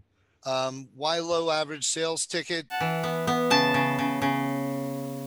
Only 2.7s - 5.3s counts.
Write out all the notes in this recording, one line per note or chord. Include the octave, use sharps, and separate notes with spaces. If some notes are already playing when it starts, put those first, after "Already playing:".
Already playing: F#5 A5
E3
B3
B3
C#3 A5
C#3
C#3
C#3